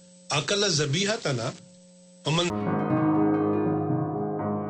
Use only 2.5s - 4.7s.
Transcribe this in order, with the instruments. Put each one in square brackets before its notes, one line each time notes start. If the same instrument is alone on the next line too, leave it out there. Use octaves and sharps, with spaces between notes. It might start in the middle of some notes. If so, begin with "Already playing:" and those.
Already playing: [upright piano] G#2
[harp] C#4
[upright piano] G#1
[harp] D#4
[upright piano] D#3 [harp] D#4
[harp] C#4
[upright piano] G#3 [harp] C#4
[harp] D#4
[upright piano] G#2
[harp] F4
[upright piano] G#1
D#3
G#3
G#2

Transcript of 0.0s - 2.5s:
عقل زبیہ تنا امن